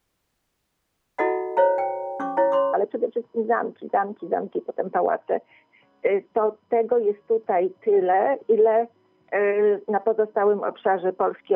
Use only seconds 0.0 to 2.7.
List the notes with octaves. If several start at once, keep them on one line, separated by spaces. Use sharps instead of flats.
E4 F#4 A4 D#5 F#5 B5
C5 C#5 F5 A#5
G5
C#4 C#6 D6
E4 C#5 F5 A#5
C#5 C6 D6